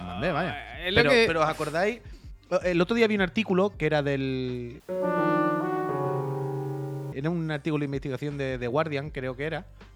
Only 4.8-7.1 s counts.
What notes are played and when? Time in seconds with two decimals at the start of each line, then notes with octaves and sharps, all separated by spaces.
4.89 F#3
5.03 F3 D4
5.18 D#3
5.61 F#4
5.89 C#3
6.04 C3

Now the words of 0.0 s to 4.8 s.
os mandé, vaya. eh, lo Pero, que- pero os acordáis, el otro día vi un artículo que era del.